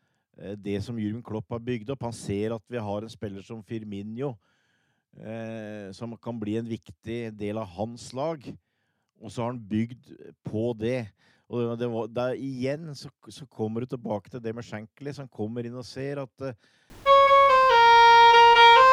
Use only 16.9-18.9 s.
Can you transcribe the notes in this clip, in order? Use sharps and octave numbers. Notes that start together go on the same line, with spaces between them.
C#5
C#5
C5
A#4
A#4
A#4
C5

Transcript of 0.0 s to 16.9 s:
eh, det som Jürgen Klopp har bygd opp. Han ser at vi har en spiller som Firminio, eh, som kan bli en viktig del av hans lag. Og så har han bygd på det. Og det var, der, igjen så, så, kommer du tilbake til det med Shankly, som kommer inn og ser at eh,